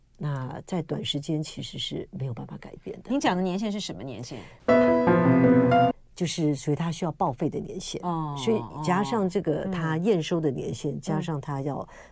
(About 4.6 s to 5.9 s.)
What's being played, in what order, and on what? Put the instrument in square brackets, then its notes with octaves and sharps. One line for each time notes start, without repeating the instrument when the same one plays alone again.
[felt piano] B3 [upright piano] E5
[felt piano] E4
F3
C3
B3
C3
[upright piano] F5